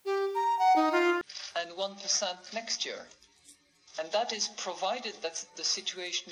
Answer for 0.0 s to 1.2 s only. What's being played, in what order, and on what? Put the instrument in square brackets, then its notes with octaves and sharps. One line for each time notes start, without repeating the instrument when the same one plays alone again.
[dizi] G4
A#5
F#5
D#4
F4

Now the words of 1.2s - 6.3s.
and 1% next year. And that is provided that the situation